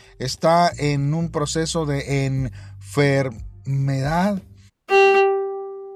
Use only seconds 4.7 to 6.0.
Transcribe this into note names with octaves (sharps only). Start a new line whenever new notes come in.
G4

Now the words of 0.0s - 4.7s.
está en un proceso de enfermedad.